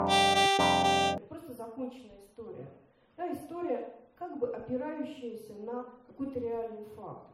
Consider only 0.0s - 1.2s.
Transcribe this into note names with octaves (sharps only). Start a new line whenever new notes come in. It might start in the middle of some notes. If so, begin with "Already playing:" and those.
Already playing: F2 C3 G3 D4
G4
G4
F2 C3 G3 D4 G4
G4